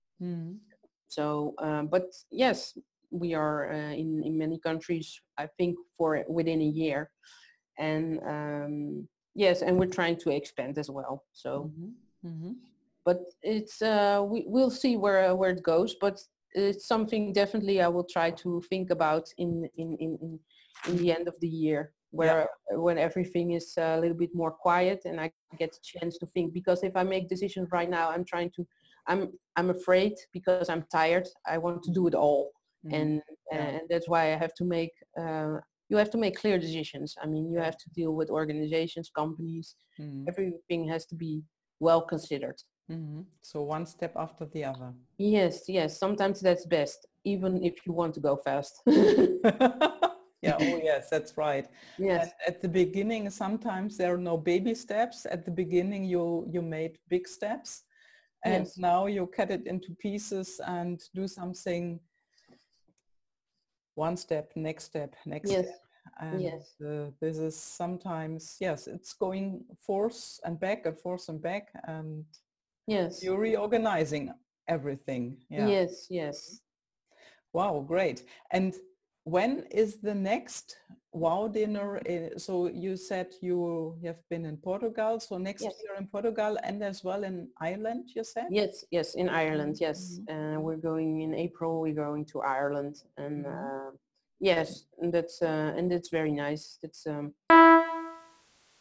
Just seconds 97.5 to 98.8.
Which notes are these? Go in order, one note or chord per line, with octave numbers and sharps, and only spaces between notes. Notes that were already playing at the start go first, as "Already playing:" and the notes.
Already playing: E4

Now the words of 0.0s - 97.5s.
Mm. So, um, but yes, we are uh, in, in many countries, I think for within a year. And um, yes, and we're trying to expand as well. So, mm-hmm. Mm-hmm. but it's, uh, we, we'll see where, where it goes, but it's something definitely I will try to think about in in in in, the end of the year where yeah. when everything is a little bit more quiet and I get a chance to think because if I make decisions right now I'm trying to I'm I'm afraid because I'm tired I want to do it all mm-hmm. and yeah. and that's why I have to make uh, you have to make clear decisions I mean you have to deal with organizations companies mm-hmm. everything has to be well considered Mm-hmm. So one step after the other. Yes, yes. Sometimes that's best, even if you want to go fast. yeah, oh yes, that's right. Yes. And at the beginning, sometimes there are no baby steps. At the beginning, you you made big steps, and yes. now you cut it into pieces and do something. One step, next step, next yes. step. And yes. Uh, this is sometimes, yes, it's going forth and back and forth and back and Yes. You're reorganizing everything. Yeah. Yes, yes. Wow, great. And when is the next wow dinner so you said you have been in portugal so next yes. year in portugal and as well in ireland you said yes yes in ireland yes mm-hmm. uh, we're going in april we're going to ireland and mm-hmm. uh, yes and that's uh, and that's very nice that's um